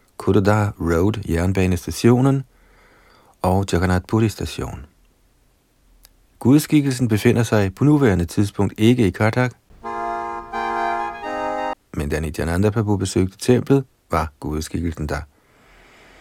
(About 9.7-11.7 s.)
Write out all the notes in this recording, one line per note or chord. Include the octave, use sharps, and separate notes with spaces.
A#3 F4 G#4
A#3 F4 G#4 G5
G5
G#5
G#5
C4 D#4 G#4 A#5
A#5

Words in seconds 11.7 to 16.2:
men da Nityananda Prabhu besøgte templet, var gudskikkelsen der.